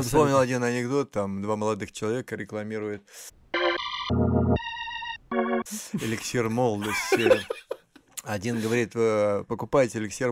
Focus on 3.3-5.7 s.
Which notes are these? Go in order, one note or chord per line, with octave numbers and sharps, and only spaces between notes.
F4 C5 D5 G5 B5 C6
B5 C6 D6
F2 B2 G#3 A#3
A#5
A#3 F#4 C#5